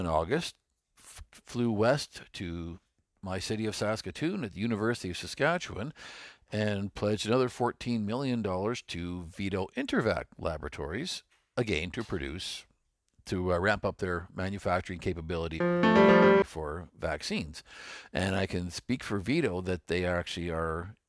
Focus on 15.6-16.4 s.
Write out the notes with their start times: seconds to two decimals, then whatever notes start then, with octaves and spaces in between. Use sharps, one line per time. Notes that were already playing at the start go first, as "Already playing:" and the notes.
Already playing: F3
15.83 A3
15.96 G3
16.09 F3
16.22 G3